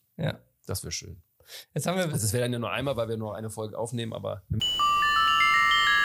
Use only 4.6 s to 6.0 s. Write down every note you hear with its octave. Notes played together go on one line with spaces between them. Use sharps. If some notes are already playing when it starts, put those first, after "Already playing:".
F#7
D6
A6
E6
F7
C7
A#6
G7
G#6